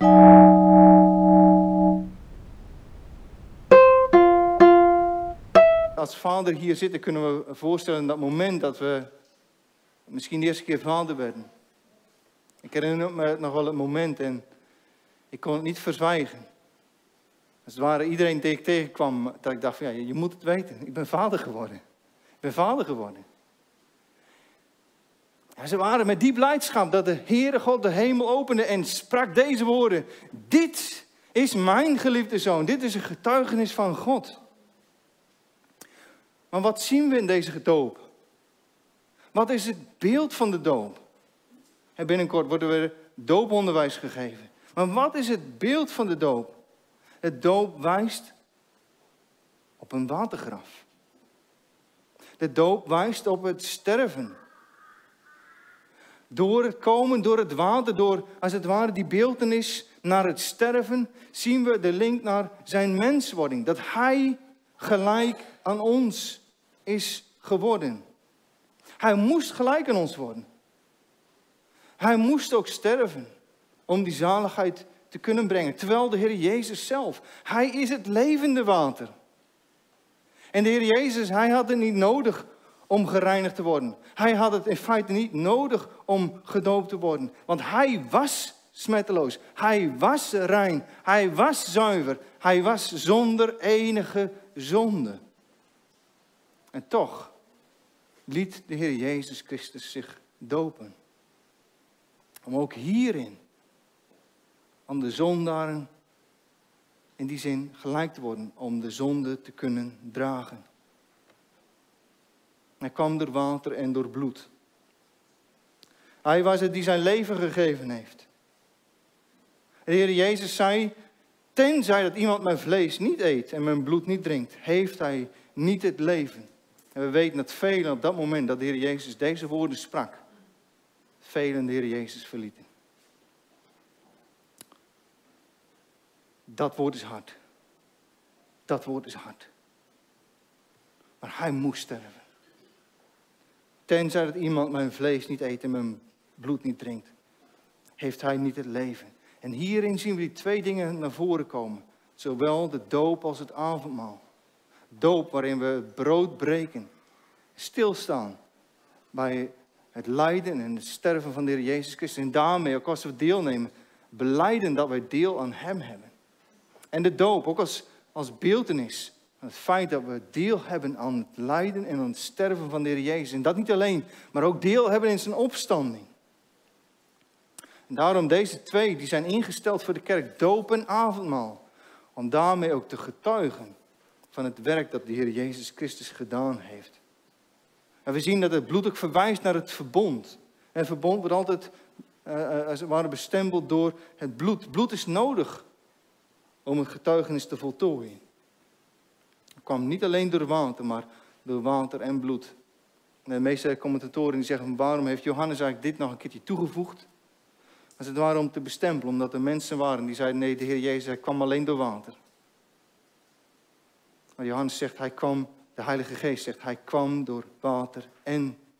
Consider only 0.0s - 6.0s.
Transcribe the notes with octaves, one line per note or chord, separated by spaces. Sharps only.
F#3 D#4 D5 E5 G#5
C5
F4
F4
E5